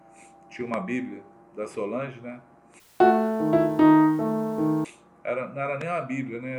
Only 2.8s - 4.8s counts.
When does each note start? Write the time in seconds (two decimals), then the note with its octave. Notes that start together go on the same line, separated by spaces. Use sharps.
3.00 A3 F#4
3.40 D#3
3.53 E4
3.79 D#3 D#4
4.19 A3
4.58 D#3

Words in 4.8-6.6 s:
Era, não era nem uma Bíblia, né?